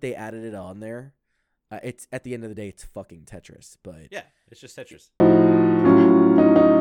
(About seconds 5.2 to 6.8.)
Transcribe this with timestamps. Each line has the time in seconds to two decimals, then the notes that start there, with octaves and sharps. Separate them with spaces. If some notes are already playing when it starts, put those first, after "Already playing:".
Already playing: A2 F3 D#4 F#4
5.84 A2 F#3 C#4 F4
6.38 D#4
6.56 D#4